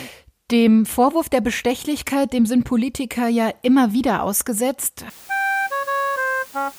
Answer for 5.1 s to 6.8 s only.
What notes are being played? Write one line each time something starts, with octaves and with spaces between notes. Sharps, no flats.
G5
C#5
C#5
C5
C#4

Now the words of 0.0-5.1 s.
Dem Vorwurf der Bestechlichkeit, dem sind Politiker ja immer wieder ausgesetzt.